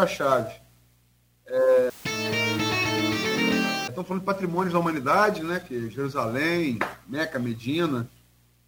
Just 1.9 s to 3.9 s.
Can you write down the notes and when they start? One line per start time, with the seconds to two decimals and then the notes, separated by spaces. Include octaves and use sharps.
2.06 A2 A3 D#4 A4
2.33 A#4
2.59 A2 A3 D#4 A4
2.72 F#4
2.85 A4
2.99 A4
3.12 D3 F#3 A3 C4 D#4 G4
3.25 A4
3.38 A#4
3.52 G4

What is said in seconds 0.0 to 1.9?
a chave. É,